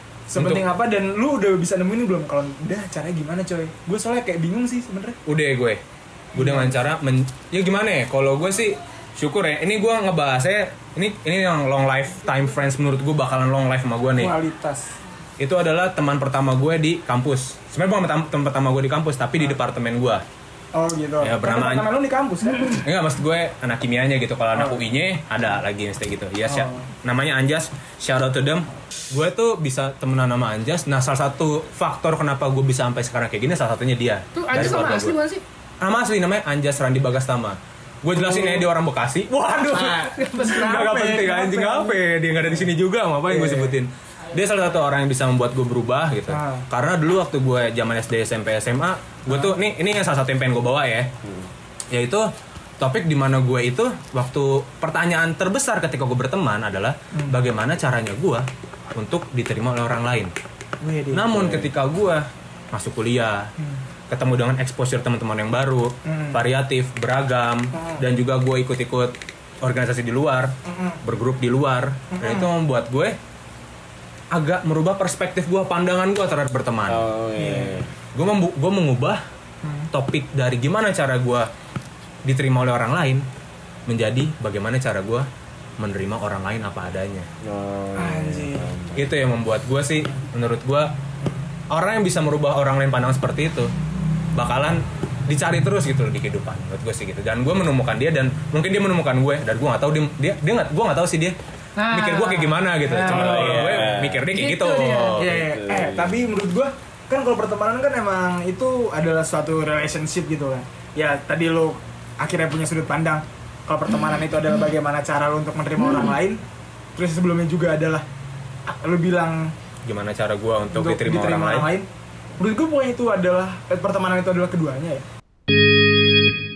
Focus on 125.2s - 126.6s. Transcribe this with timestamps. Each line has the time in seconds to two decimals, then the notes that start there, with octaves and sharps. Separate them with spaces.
125.48 G#2 D#3 G#3 C#4 G#4